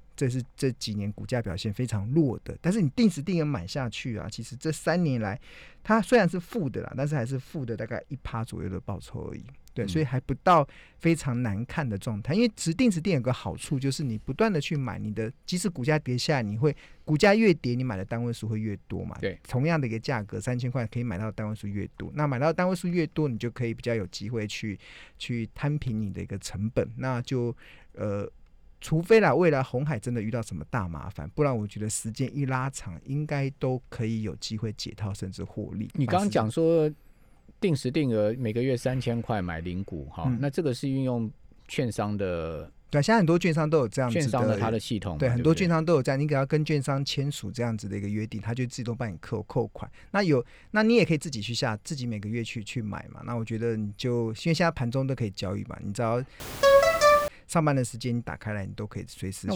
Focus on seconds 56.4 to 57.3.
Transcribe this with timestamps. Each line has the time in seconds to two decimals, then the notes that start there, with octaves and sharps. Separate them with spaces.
56.63 C#5
56.82 E5
57.01 D5